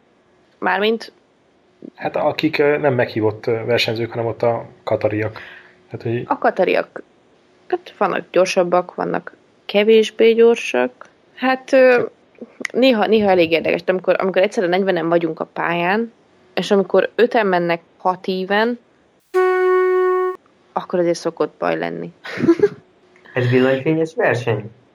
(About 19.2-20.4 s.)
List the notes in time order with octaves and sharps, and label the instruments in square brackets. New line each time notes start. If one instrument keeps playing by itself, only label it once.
[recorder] F#4